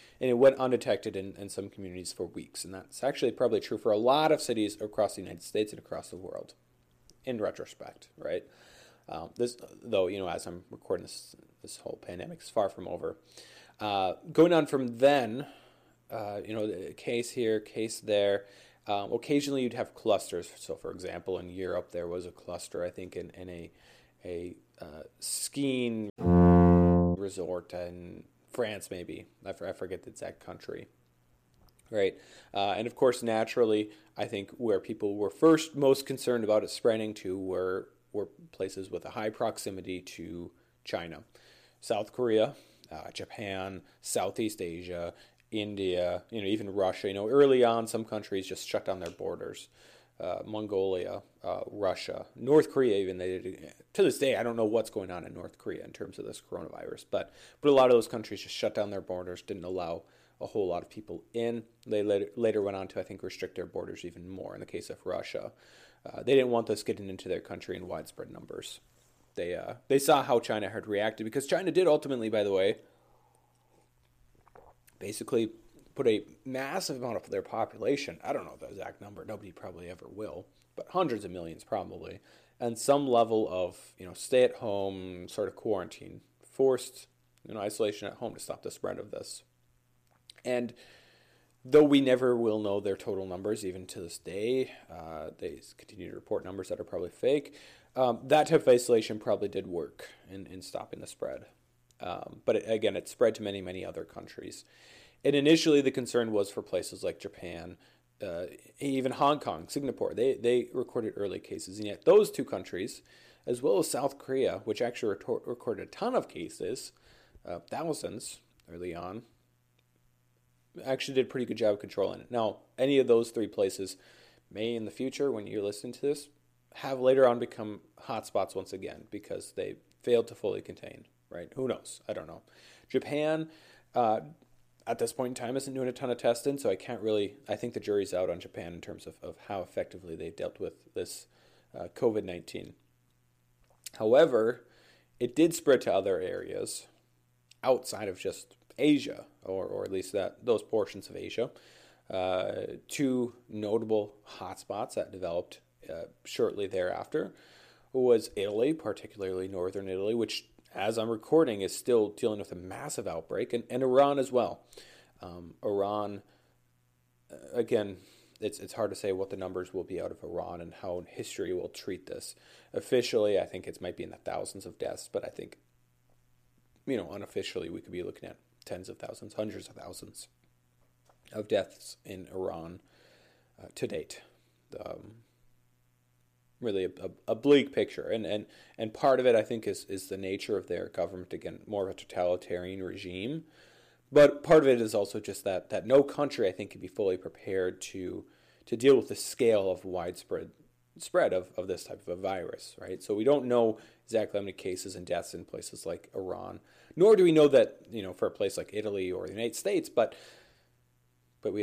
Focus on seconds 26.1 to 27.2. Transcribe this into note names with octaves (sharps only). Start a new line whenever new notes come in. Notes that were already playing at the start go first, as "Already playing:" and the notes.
F2